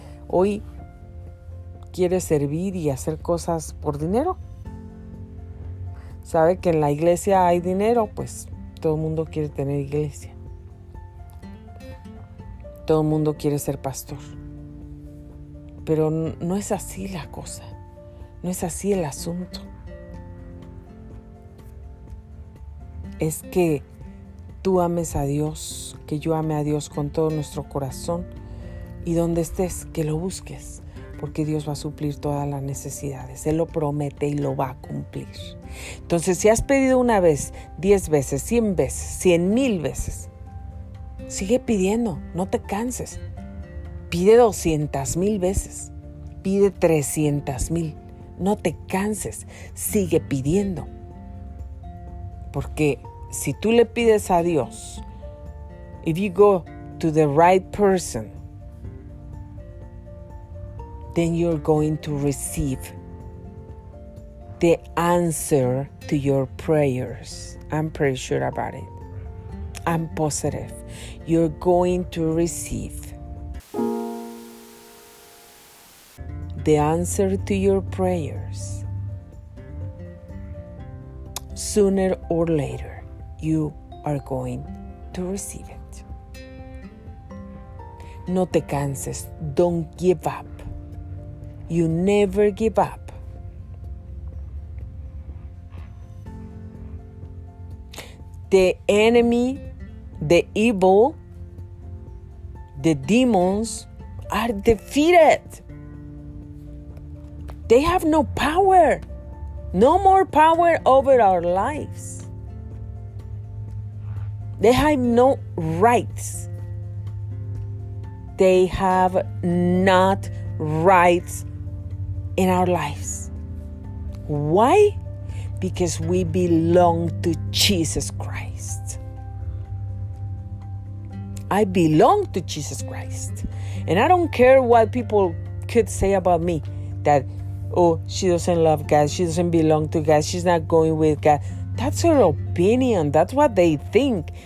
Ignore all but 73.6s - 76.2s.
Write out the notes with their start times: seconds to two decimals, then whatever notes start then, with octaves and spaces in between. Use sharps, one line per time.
73.74 A#3 F4 G#4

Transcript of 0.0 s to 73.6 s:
hoy quiere servir y hacer cosas por dinero. Sabe que en la iglesia hay dinero, pues todo el mundo quiere tener iglesia. Todo el mundo quiere ser pastor. Pero no es así la cosa, no es así el asunto. Es que tú ames a Dios, que yo ame a Dios con todo nuestro corazón y donde estés, que lo busques, porque Dios va a suplir todas las necesidades. Él lo promete y lo va a cumplir. Entonces, si has pedido una vez, diez veces, cien veces, cien mil veces, sigue pidiendo, no te canses. Pide 200 mil veces, pide 300 mil. No te canses, sigue pidiendo. Porque si tú le pides a Dios, if you go to the right person, then you're going to receive the answer to your prayers. I'm pretty sure about it. I'm positive. You're going to receive